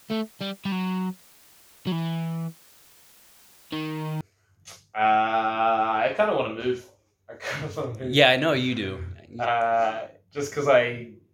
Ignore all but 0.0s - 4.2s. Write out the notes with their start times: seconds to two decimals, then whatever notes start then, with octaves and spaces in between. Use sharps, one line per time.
0.11 A3
0.41 G3
0.65 G3
0.72 F#3
1.87 F#3
1.92 E3
3.72 D#3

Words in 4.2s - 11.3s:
uh, I kind of want to move. I kind of want to move. Yeah, I know you do. Uh, just because I,